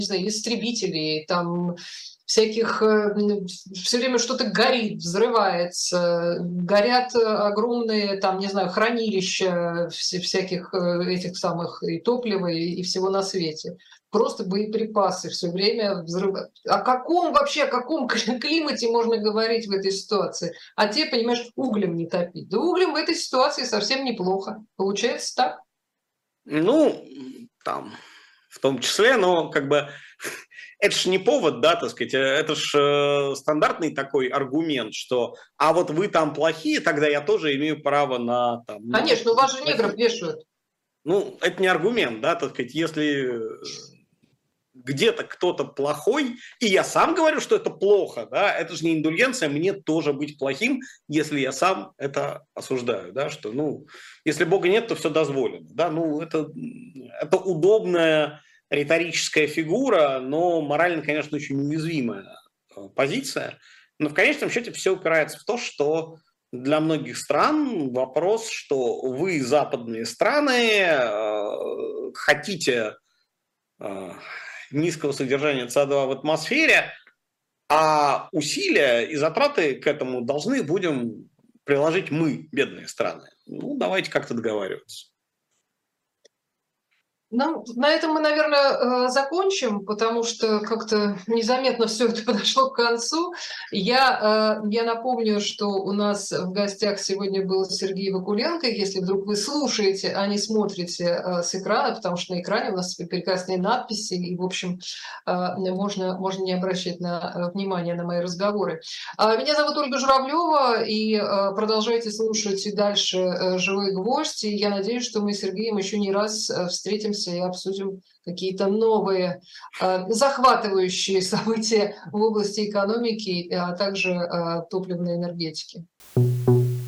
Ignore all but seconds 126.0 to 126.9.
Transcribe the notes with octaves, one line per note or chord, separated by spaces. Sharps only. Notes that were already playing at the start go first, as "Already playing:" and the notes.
B2
B2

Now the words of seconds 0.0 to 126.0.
знаю, истребителей, там всяких, э, все время что-то горит, взрывается, горят огромные, там, не знаю, хранилища всяких э, этих самых и топлива, и всего на свете. Просто боеприпасы все время взрывают. О каком вообще, о каком климате можно говорить в этой ситуации? А те, понимаешь, углем не топить. Да углем в этой ситуации совсем неплохо. Получается так? Ну, там, в том числе, но как бы это же не повод, да, так сказать, э, это же э, стандартный такой аргумент, что а вот вы там плохие, тогда я тоже имею право на... Там, Конечно, у вас же негров вешают. Ну, это не аргумент, да, так сказать, если где-то кто-то плохой, и я сам говорю, что это плохо, да, это же не индульгенция, мне тоже быть плохим, если я сам это осуждаю, да, что, ну, если Бога нет, то все дозволено, да, ну, это, это удобная риторическая фигура, но морально, конечно, очень уязвимая э, позиция. Но в конечном счете все упирается в то, что для многих стран вопрос, что вы, западные страны, э, хотите э, низкого содержания СО2 в атмосфере, а усилия и затраты к этому должны будем приложить мы, бедные страны. Ну, давайте как-то договариваться. Ну, на этом мы, наверное, э, закончим, потому что как-то незаметно все это подошло к концу. Я, э, я напомню, что у нас в гостях сегодня был Сергей Вакуленко. Если вдруг вы слушаете, а не смотрите э, с экрана, потому что на экране у нас прекрасные надписи, и, в общем, можно, можно не обращать на внимание на мои разговоры. Меня зовут Ольга Журавлева, и продолжайте слушать и дальше «Живой гвоздь». И я надеюсь, что мы с Сергеем еще не раз встретимся встретимся и обсудим какие-то новые э, захватывающие события в области экономики, а также э, топливной энергетики.